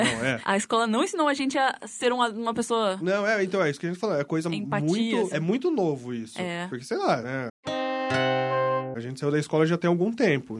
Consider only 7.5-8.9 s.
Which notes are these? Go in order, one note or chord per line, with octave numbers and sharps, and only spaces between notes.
C4 D#4
C3 F#5
C5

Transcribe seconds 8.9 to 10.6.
A gente saiu da escola já tem algum tempo.